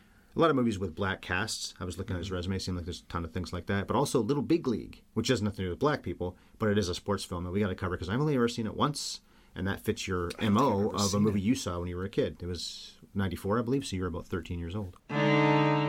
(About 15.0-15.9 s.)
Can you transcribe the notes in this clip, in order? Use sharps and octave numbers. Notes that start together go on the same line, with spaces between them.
D3 G#3 D#4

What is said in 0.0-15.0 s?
A lot of movies with black casts. I was looking at his mm-hmm. resume, seemed like there's a ton of things like that. But also Little Big League, which has nothing to do with black people, but it is a sports film that we got to cover because I've only ever seen it once, and that fits your MO of a movie it. you saw when you were a kid. It was 94, I believe, so you were about 13 years old.